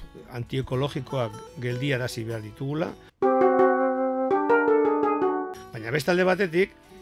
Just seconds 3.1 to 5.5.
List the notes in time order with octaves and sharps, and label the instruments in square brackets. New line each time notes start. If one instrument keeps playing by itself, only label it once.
[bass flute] C4 [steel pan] G4
[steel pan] F#4
F#4
[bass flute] D4 [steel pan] G4
[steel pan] A#4
A4
G#4
G#4
F#4